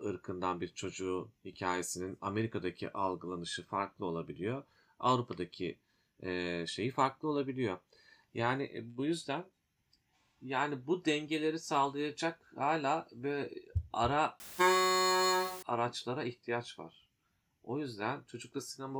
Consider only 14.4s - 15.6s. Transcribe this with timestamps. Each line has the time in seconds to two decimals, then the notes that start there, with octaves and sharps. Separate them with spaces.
14.60 F#3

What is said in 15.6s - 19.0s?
araçlara ihtiyaç var. O yüzden çocukta sinema